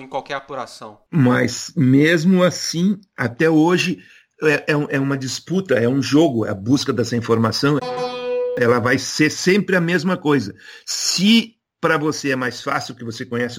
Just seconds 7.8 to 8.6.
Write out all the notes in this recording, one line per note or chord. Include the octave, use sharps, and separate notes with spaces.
B3
B2
B3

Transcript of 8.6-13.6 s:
ela vai ser sempre a mesma coisa. Se para você é mais fácil que você conhece